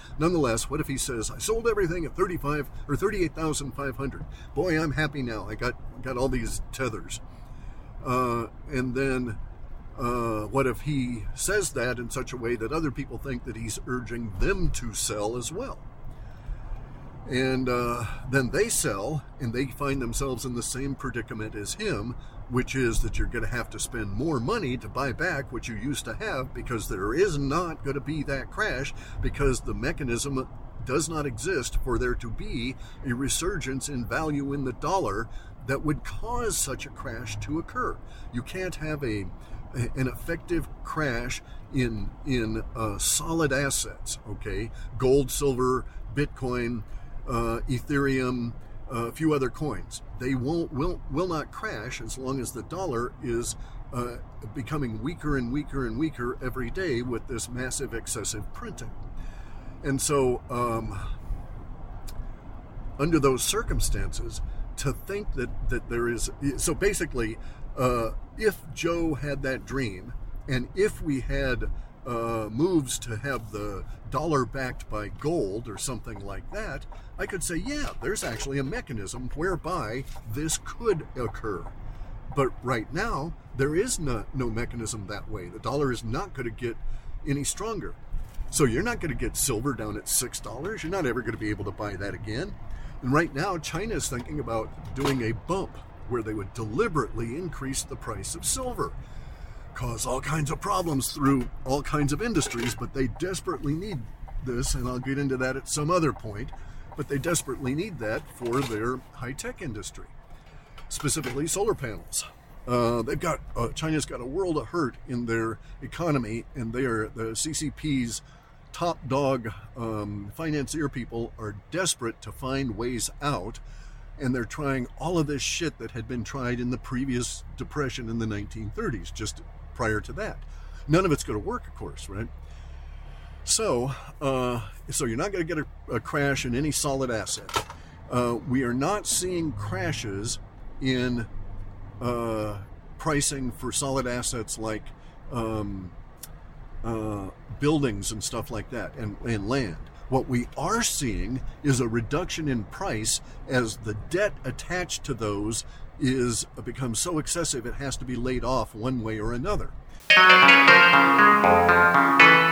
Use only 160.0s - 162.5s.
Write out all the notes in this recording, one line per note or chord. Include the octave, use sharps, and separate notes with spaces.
C#5 D#5
F#3
C5 D5
C#3
B4 C#5
F3 A#4 C5
C#3
G#3
F2
F3
C#3
E3 A4 B4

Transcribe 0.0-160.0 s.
Nonetheless, what if he says, I sold everything at 35 or 38,500? Boy, I'm happy now. I got, got all these tethers. Uh, and then uh, what if he says that in such a way that other people think that he's urging them to sell as well? And uh, then they sell and they find themselves in the same predicament as him, which is that you're going to have to spend more money to buy back what you used to have because there is not going to be that crash because the mechanism does not exist for there to be a resurgence in value in the dollar that would cause such a crash to occur. You can't have a an effective crash in in uh, solid assets. Okay, gold, silver, Bitcoin, uh, Ethereum, a few other coins. They won't will will not crash as long as the dollar is uh, becoming weaker and weaker and weaker every day with this massive excessive printing. And so, um, under those circumstances, to think that that there is so basically uh, if Joe had that dream, and if we had uh, moves to have the dollar backed by gold or something like that, I could say, yeah, there's actually a mechanism whereby this could occur. But right now, there is no, no mechanism that way. The dollar is not going to get any stronger. So you're not going to get silver down at $6. You're not ever going to be able to buy that again. And right now, China is thinking about doing a bump where they would deliberately increase the price of silver. Cause all kinds of problems through all kinds of industries, but they desperately need this, and I'll get into that at some other point. But they desperately need that for their high tech industry, specifically solar panels. Uh, they've got uh, China's got a world of hurt in their economy, and they are the CCP's top dog um, financier people are desperate to find ways out and they're trying all of this shit that had been tried in the previous depression in the 1930s, just prior to that. None of it's going to work, of course, right? So, uh, so you're not going to get a, a, crash in any solid asset. Uh, we are not seeing crashes in uh, pricing for solid assets like um, uh, buildings and stuff like that, and, and land. What we are seeing is a reduction in price as the debt attached to those is becomes so excessive it has to be laid off one way or another.